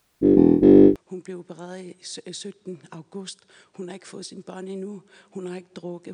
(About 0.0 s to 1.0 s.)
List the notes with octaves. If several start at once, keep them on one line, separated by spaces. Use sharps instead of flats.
G1
E1
G1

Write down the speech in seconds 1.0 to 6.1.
Hun blev opereret i 17. August. Hun har ikke fået sin børn endnu. Hun har ikke drukket.